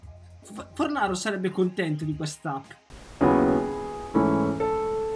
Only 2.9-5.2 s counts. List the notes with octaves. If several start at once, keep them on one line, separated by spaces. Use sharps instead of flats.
D#2 C#3 F#3 B3 E4 G#4
G#2 E3 A3 C#4 E4
A4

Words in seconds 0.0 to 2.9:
F- Fornaro sarebbe contento di quest'app,